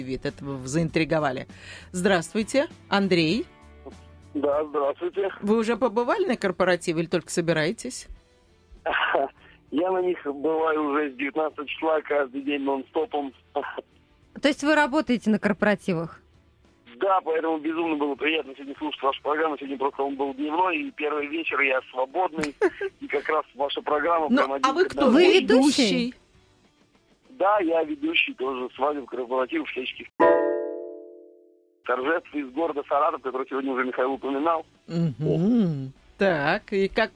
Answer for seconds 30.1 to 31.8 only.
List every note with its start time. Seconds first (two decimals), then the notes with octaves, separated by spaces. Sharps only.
30.20 D#4 F4 A4 B4 D5 E5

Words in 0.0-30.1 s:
вид. Это вы заинтриговали. Здравствуйте, Андрей. Да, здравствуйте. Вы уже побывали на корпоративе или только собираетесь? Я на них бываю уже с 19 числа каждый день нон-стопом. То есть вы работаете на корпоративах? Да, поэтому безумно было приятно сегодня слушать вашу программу. Сегодня просто он был дневной, и первый вечер я свободный. И как раз ваша программа Ну, прям один а вы кто? Вы ведущий? Да, я ведущий тоже свадеб, корпоративов, всяческих